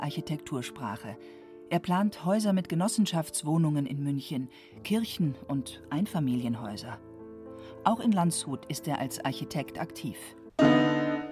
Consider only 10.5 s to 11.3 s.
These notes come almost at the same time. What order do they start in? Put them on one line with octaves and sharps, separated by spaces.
D#4 D3 B3